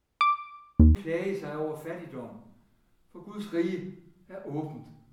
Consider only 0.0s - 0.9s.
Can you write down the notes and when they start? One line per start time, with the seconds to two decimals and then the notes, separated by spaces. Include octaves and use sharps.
0.21 D6
0.80 D#2